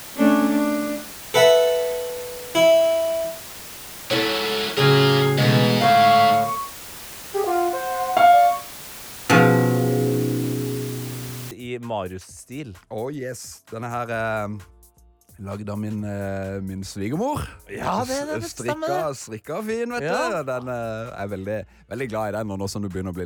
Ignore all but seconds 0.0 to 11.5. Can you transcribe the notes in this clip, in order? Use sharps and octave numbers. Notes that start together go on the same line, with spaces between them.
A3 C#4 D4
D4
A4 B4 E5 F#5
E4
G#2 F#3 E4 A4 C#5
A2 C#3 F#3 F4 G#4 A#4
G#2 B2 E3 G#3 A3
A2 D3 F5 C#6
G4 G#4
F4 F#5
C5
F5 C#6
D5
B2 F3 C#4 D#4 G#4